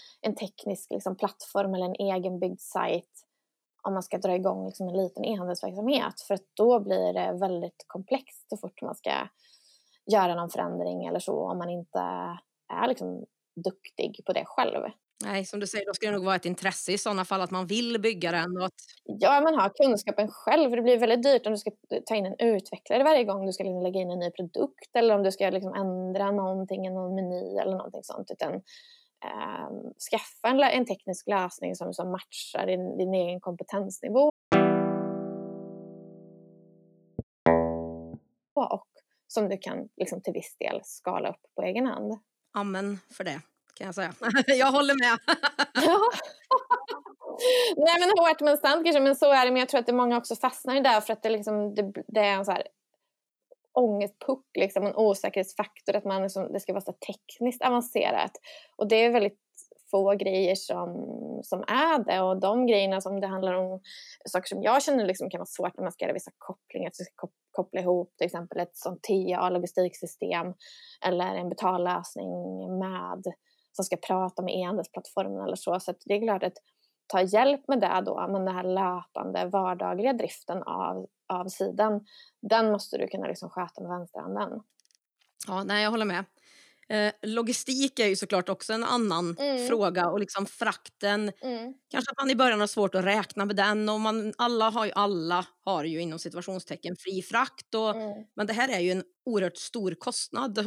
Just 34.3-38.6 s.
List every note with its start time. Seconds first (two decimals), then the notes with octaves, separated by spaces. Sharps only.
34.52 E3 G3 B3
37.46 E2